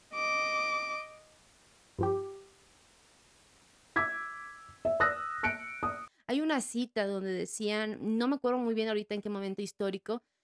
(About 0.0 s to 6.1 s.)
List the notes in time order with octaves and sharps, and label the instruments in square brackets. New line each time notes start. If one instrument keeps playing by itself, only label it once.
[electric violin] D#5 D6
[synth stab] G2 F3 G4
[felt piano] D6 E6 G#6 B6
E5
D#6 E6 F#6 A#6
F#6 C#7 D7
D#6